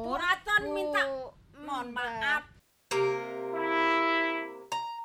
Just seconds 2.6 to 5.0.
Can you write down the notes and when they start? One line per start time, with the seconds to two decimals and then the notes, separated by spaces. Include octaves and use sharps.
2.91 C3 A#3 A#4
3.55 E4
4.72 A#5